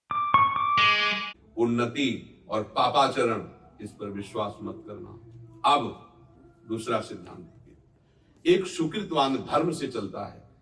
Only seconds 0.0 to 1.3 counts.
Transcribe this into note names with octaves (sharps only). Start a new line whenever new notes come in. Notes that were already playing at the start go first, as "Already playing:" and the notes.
D6
C#6
D6
G#3